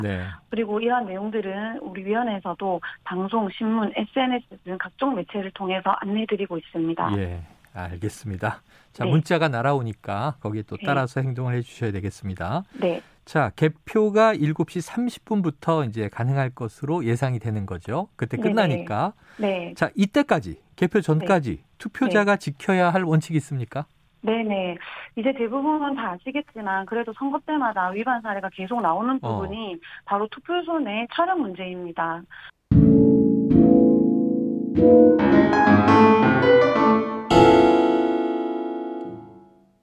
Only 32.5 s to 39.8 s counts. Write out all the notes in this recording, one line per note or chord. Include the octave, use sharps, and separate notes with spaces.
C#3 E3 G3 A3 C#4 D4
E3 A3 B3 C#4 E4 F4
A#3 D#4 F4 B4
C#2
G#3
G#5
G#2
A3
C3
B4
D5
A3
B3 C#4 E4 F4 A4